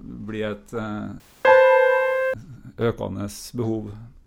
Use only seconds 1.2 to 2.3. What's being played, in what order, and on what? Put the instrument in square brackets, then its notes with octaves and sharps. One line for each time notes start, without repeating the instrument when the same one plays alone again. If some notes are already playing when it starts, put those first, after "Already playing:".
[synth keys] B4 A5 [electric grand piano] C5 G#6